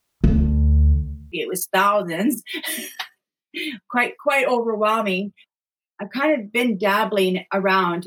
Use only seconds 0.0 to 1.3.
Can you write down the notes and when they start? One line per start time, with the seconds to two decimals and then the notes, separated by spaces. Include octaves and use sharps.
0.24 D2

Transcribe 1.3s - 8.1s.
it was thousands. quite, quite overwhelming. I've kind of been dabbling around